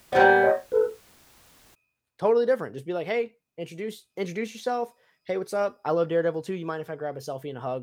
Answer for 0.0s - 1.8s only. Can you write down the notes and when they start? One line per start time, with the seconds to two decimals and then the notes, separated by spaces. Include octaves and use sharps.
0.12 A#2 G3 B3 C5 D5
0.42 C#5 D#5
0.72 A4 B4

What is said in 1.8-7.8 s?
totally different. Just be like hey introduce introduce yourself. Hey what's up? I love daredevil too. You mind if i grab a selfie and a hug?